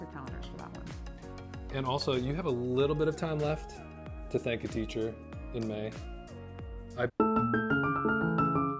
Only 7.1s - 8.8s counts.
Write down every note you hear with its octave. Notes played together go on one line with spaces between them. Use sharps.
A3 E6
A#2 E6
A3 G6
C#3 F6
D6
C#3
E6
A3 F6
E3 F6
C#3 E6
C#3 D6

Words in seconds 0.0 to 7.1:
your calendars for that one. And also, you have a little bit of time left to thank a teacher in May. I'd